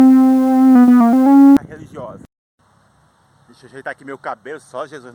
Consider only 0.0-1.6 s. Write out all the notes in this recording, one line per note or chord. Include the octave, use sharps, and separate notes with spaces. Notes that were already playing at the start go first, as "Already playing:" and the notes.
Already playing: C4
B3
B3
A#3
C4
C#4